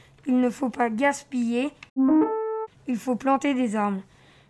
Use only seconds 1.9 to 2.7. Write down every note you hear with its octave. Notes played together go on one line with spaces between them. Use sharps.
C4
D#4
A4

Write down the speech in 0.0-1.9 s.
il ne faut pas gaspiller,